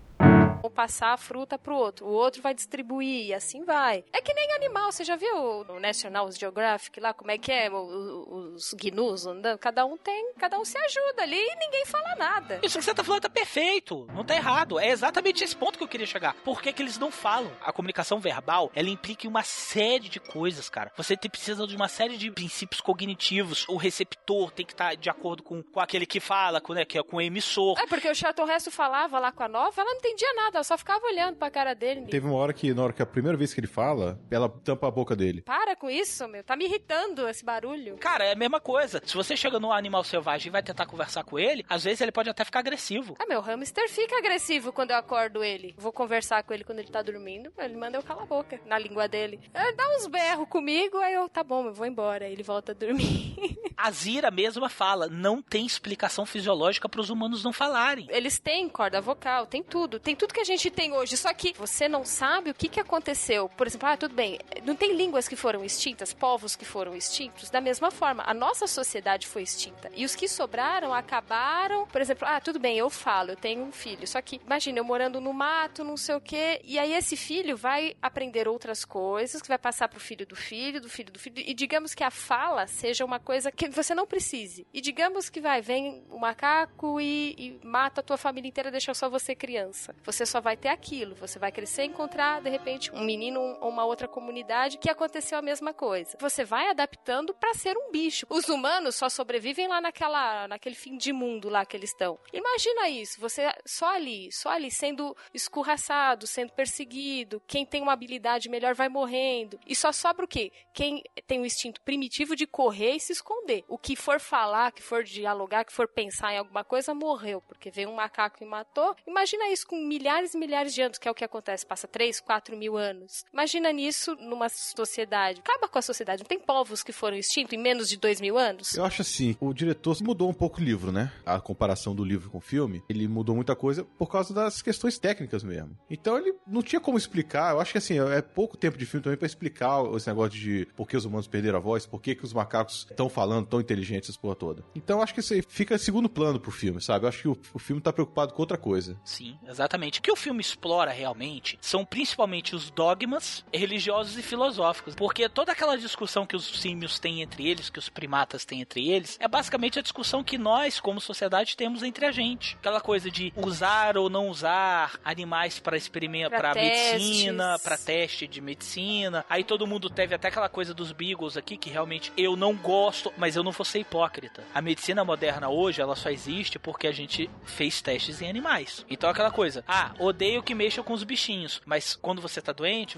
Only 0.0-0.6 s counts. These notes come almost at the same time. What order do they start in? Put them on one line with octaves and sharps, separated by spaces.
F#2 D3 A2